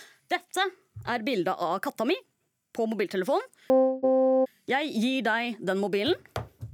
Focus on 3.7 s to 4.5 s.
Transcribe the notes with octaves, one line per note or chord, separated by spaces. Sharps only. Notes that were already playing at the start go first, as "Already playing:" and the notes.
Already playing: C4
C4